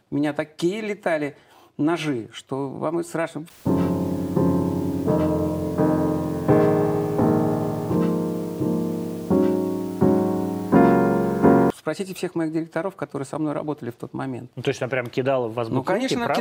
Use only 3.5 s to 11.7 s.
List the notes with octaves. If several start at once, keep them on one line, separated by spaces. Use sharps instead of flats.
G#1 F#2 C#3 F3
G#1 F#2 C#3 F3
F1 F2 D#3
F1 F2 D#3
A#1 G#2 D#3 G#3
A#1 G#2 D#3 G#3
G#2 F3 A#3
G#2 F3 A#3
G#2 F#3 C#4 F#4
G#2 F#3 C#4 F#4
C#2 C#3 F#3 A#3 F4
C#2 C#3 F#3 A#3 F4